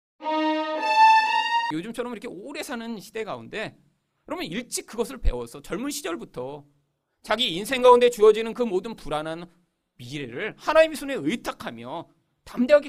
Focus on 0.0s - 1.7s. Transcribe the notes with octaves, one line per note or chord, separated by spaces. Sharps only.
D#4
A5
A#5